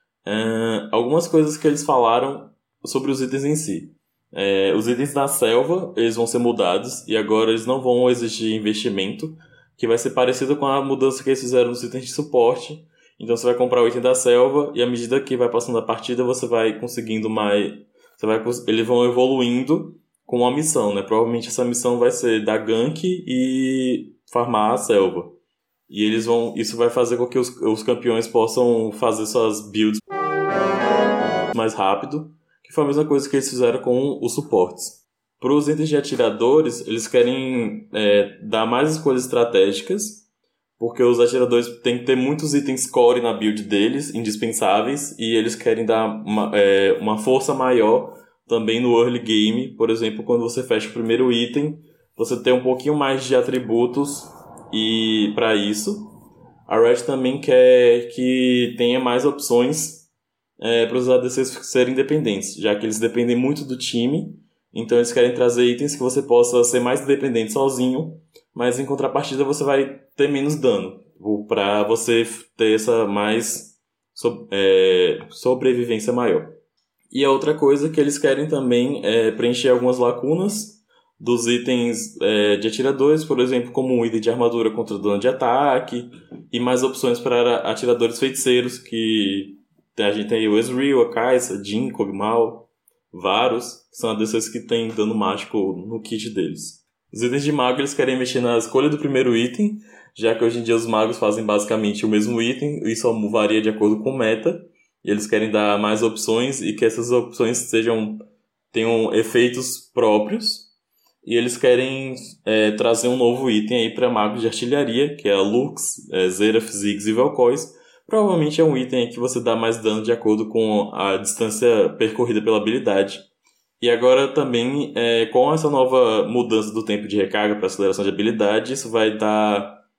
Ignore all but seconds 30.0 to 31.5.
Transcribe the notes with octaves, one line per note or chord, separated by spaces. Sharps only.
D#3 F#3 G4
A2 C3 F#3 G3
G#3 A#3 B3 C#4 G#4
A1 A2 F#3 B4 F#5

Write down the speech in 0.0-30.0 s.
Eh, algumas coisas que eles falaram sobre os itens em si. Eh, os itens da selva, eles vão ser mudados e agora eles não vão exigir investimento, que vai ser parecido com a mudança que eles fizeram nos itens de suporte. Então você vai comprar o item da selva e à medida que vai passando a partida você vai conseguindo mais você vai, eles vão evoluindo com uma missão, né? Provavelmente essa missão vai ser dar gank e farmar a selva. E eles vão, isso vai fazer com que os, os campeões possam fazer suas builds